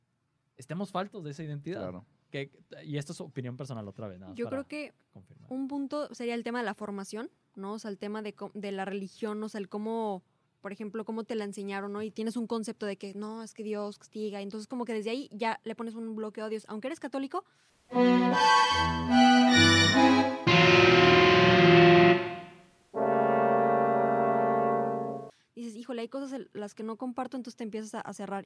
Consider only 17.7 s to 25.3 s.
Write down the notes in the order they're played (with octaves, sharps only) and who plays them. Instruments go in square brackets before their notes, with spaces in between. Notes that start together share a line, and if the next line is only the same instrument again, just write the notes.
[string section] F#3 B3
B4 A5 B5 C#6 G6
E2
B3 E5 G5 F#6
G2 E3 D6 F#6 A6 A#6
C4 C#4 E4 G#4 G#5
[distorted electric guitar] F#3 F4
[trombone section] C#3 G3 A3 A#3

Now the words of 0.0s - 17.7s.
estemos faltos de esa identidad? Claro. Que- y esto es opinión personal otra vez. nada Yo creo que confirmar. un punto sería el tema de la formación, ¿no? O sea, el tema de, de la religión, o sea, el cómo, por ejemplo, cómo te la enseñaron, ¿no? Y tienes un concepto de que no, es que Dios castiga. Entonces, como que desde ahí ya le pones un bloqueo a Dios. Aunque eres católico,